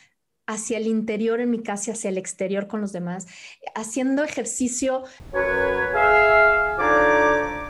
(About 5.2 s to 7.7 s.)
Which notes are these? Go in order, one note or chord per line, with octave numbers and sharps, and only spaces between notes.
F#2 B4 C#5
G#4 E5 F5
D3 F3 D#4 C#5 D5 D6